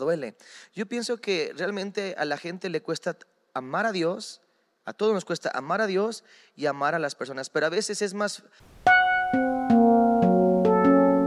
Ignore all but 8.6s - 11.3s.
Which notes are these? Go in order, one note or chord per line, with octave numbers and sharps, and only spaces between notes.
F#5
C4
A#3
F#3
A4
C#4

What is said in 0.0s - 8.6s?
duele. Yo pienso que realmente a la gente le cuesta amar a Dios, a todos nos cuesta amar a Dios y amar a las personas, pero a veces es más